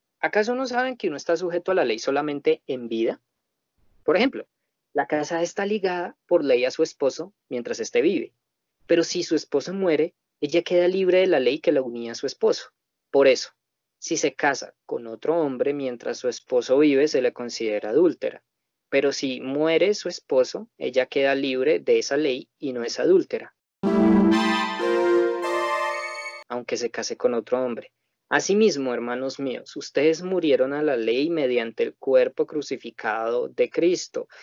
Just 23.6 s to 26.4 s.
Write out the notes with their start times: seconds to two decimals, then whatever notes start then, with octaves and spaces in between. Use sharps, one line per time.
23.83 G3 A3 E4
24.31 G5 A5 B5 C6 D#6 A6
24.79 F4 A#4 C5
25.42 D5 D#5 A5 C6
25.91 C#7